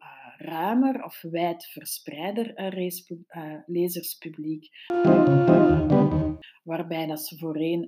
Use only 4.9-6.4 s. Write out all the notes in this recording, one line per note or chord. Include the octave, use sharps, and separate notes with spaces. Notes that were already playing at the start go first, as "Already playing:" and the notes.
Already playing: F4
E3 G3 C4 D#4
C#3
E3 G3 C4 D#4
D#2
D3 G3 B3
D#2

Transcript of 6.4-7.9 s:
waarbij dat ze voorheen